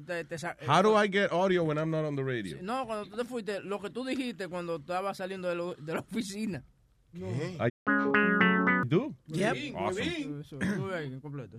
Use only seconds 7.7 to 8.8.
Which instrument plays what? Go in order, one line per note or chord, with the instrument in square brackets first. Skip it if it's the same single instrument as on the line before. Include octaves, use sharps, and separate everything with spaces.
[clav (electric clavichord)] G#3 [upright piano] C#4
[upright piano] G#4
[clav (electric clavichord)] G#3
[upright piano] F#3
[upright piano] F#3 [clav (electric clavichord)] A3
[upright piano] C#4
[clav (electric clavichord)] B3